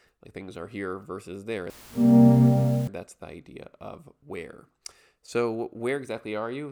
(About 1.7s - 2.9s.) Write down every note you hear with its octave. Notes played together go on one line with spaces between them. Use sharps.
C3 G3 A#3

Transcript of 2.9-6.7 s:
That's the idea of where. So where exactly are you?